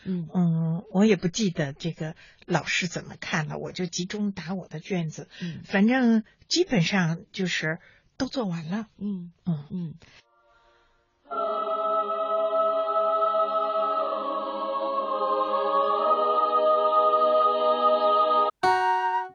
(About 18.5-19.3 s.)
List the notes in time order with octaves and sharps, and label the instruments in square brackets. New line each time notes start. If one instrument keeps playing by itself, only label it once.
[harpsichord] F#4 [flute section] A#5 G6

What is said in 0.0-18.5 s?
嗯嗯，我也不记得这个老师怎么看了，我就集中答我的卷子。嗯反正基本上就是都做完了。嗯嗯嗯。